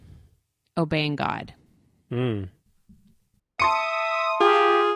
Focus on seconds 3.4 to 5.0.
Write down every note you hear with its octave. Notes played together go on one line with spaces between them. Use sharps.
E5 A5 C6 D#6 C#7
F4 G4 G#4